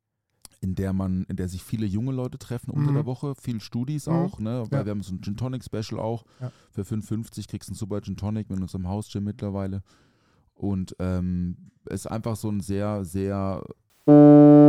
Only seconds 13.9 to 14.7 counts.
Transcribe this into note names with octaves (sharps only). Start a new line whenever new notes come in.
D3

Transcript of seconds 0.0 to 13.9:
in der man, in der sich viele junge Leute treffen unter Mhm. der Woche, viel Studis Mhm. auch, ne? Weil Ja. wir haben so ein Gin Tonic Special auch. Ja. Für 5,50 kriegst du einen super Gin Tonic mit unserem Hausgym mittlerweile. Und ähm, es ist einfach so ein sehr, sehr,